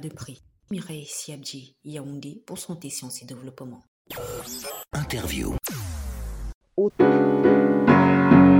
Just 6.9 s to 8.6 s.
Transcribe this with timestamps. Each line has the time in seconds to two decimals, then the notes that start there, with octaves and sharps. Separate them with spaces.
6.99 C#3 G#3 D4 F#4 B4
7.44 C#3 G#3 D4 F#4 B4
7.87 F#1 F#2 C#3 F#3
8.31 F#1 F#2 C#3 F#3